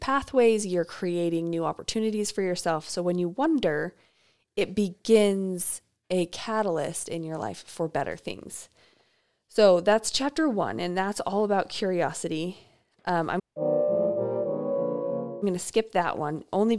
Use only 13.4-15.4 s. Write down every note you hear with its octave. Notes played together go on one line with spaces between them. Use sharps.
D#3 F#3 B3 C5 D5
A2 F3 G#3
A#2 G3 A#3 C5 D5
D#3 G#3 B3 B4 C#5
D3 F3 A#3
C#3 F3 A#3